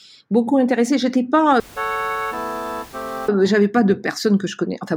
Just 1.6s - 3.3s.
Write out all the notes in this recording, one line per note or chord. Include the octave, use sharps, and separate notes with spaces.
A4 C#5 F#5
A3 B3 E4 A5
A3 C4 G4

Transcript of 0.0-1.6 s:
Beaucoup intéressée. J'étais pas,